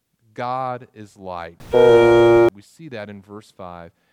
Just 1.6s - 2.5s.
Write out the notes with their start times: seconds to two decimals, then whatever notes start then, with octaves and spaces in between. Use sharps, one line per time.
1.74 B2 A#4
1.89 A#2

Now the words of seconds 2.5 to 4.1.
We see that in verse 5.